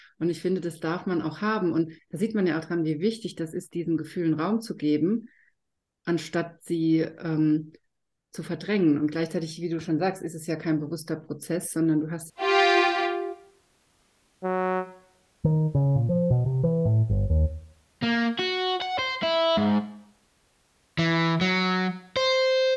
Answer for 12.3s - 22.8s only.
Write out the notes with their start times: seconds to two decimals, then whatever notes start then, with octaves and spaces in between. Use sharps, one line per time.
12.42 F4 G4
14.44 F#3
15.44 D#3
15.75 C#3
15.96 A#2
16.09 F3
16.30 B2
16.46 C3
16.63 E3
16.85 A2
17.10 G1
17.30 D#2
18.03 A#3
18.39 F#4
18.82 F#5
18.99 C5
19.23 E4
19.58 G#2
20.99 E3
21.41 F#3
22.16 C5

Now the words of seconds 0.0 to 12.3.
Und ich finde, das darf man auch haben. Und da sieht man ja auch dran, wie wichtig das ist, diesen Gefühlen Raum zu geben, anstatt sie ähm, zu verdrängen. Und gleichzeitig, wie du schon sagst, ist es ja kein bewusster Prozess, sondern du hast